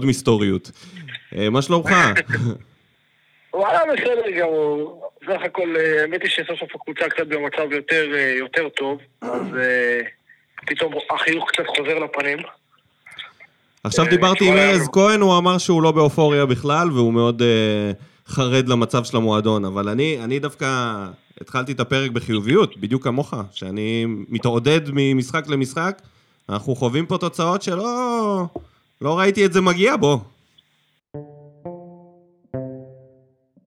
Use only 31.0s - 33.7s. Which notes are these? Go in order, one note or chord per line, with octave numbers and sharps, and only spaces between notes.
D3
F3
C3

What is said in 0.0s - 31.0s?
מסתוריות. אה, מה שלומך? וואלה, בסדר גמור. בסך הכל, אה, האמת היא שסוף סוף הקבוצה קצת במצב יותר, אה, יותר טוב, אז פתאום החיוך קצת חוזר לפנים. עכשיו דיברתי עם ארז כהן, הוא אמר שהוא לא באופוריה בכלל, והוא מאוד חרד למצב של המועדון, אבל אני, אני דווקא התחלתי את הפרק בחיוביות, בדיוק כמוך, שאני מתעודד ממשחק למשחק, אנחנו חווים פה תוצאות שלא לא ראיתי את זה מגיע בו.